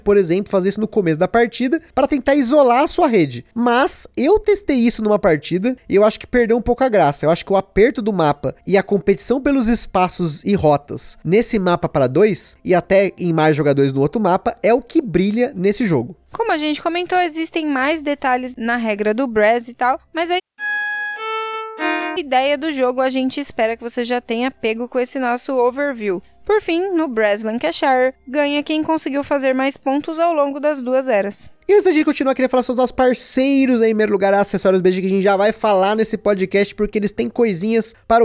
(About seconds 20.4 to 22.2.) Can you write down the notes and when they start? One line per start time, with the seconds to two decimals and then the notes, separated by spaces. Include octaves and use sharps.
20.60 G#5
21.18 A4
21.78 D#4 F4